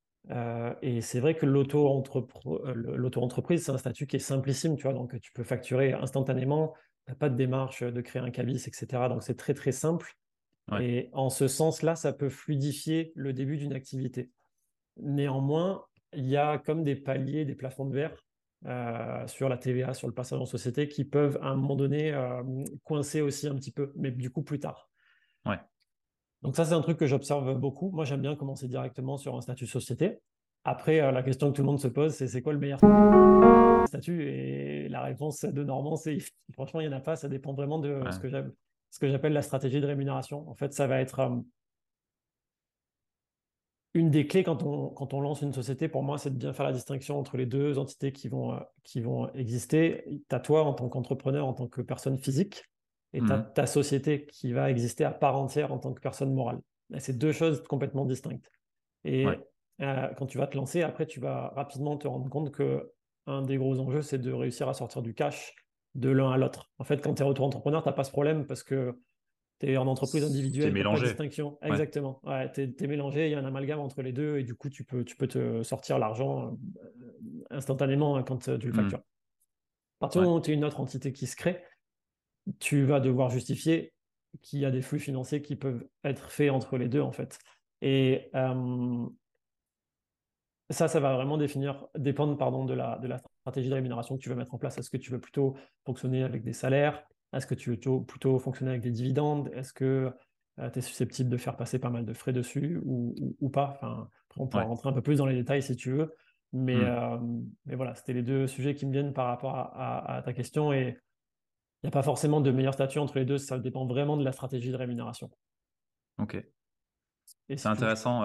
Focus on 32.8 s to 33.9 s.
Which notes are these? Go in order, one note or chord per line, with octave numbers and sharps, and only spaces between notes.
G#3
F#4
A#3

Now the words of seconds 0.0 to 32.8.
Euh, et c'est vrai que l'auto-entreprise, c'est un statut qui est simplissime, tu vois, donc tu peux facturer instantanément, tu n'as pas de démarche de créer un cabis, etc. Donc c'est très très simple. Et en ce sens-là, ça peut fluidifier le début d'une activité. Néanmoins, il y a comme des paliers, des plafonds de verre euh, sur la TVA, sur le passage en société, qui peuvent à un moment donné euh, coincer aussi un petit peu, mais du coup plus tard. Ouais. Donc ça, c'est un truc que j'observe beaucoup. Moi, j'aime bien commencer directement sur un statut société. Après, euh, la question que tout le monde se pose, c'est c'est quoi le meilleur